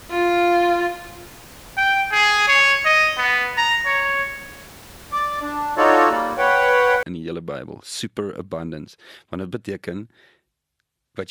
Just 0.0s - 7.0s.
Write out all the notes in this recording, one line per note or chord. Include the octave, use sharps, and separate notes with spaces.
F4
G5
G#4
C#5
D#5
B3
A#5
C#5
D5 D6
D4
D#4 F4 F#4 A4 C#5 D5
G3 A#3
B4 C#5 F#5 G5